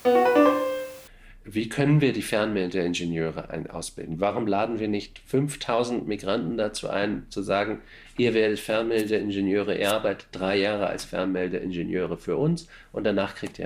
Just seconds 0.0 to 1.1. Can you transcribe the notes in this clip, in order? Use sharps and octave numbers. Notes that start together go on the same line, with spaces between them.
B3
F#4
B4
D4
C5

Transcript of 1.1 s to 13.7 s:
Wie können wir die Fernmeldeingenieure ausbilden? Warum laden wir nicht 5000 Migranten dazu ein, zu sagen, ihr werdet Fernmeldeingenieure, ihr arbeitet drei Jahre als Fernmeldeingenieure für uns und danach kriegt ihr